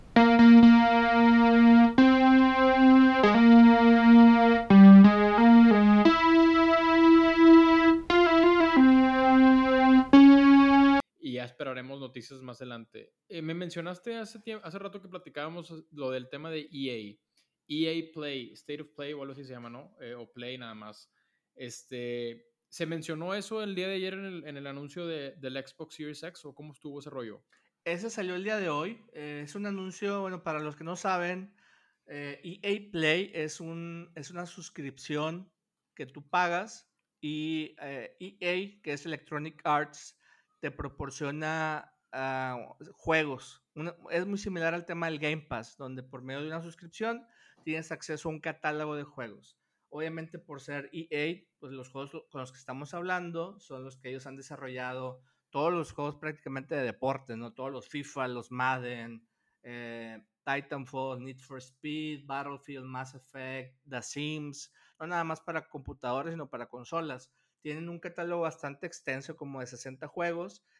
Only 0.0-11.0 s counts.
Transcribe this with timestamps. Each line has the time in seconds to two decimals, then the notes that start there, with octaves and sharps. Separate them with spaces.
0.16 A#3
0.39 A#3
0.63 A#3
1.98 C4
3.23 G#3
3.34 A#3
4.70 G3
5.04 G#3
5.38 A#3
5.71 G#3
6.05 E4
8.10 F4
8.26 E4
8.43 F4
8.60 E4
8.77 C4
10.13 C#4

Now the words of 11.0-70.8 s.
Y ya esperaremos noticias más adelante. me mencionaste hace, hace rato que platicábamos lo del tema de EA. EA Play, State of Play o algo así se llama, ¿no? Eh, o Play nada más. Este, ¿Se mencionó eso el día de ayer en el, anuncio de, del Xbox Series X o cómo estuvo ese rollo? Ese salió el día de hoy. Eh, es un anuncio, bueno, para los que no saben, EA e Play es, un, es una suscripción que tú pagas y EA, e que es Electronic Arts, te proporciona ah, juegos. es muy similar al tema del Game Pass, donde por medio de una suscripción tienes acceso a un catálogo de juegos. Obviamente por ser EA, pues los juegos con los que estamos hablando son los que ellos han desarrollado, todos los juegos prácticamente de deporte, ¿no? Todos los FIFA, los Madden, eh, Titanfall, Need for Speed, Battlefield, Mass Effect, The Sims, no nada más para computadores, sino para consolas. Tienen un catálogo bastante extenso, como de 60 juegos,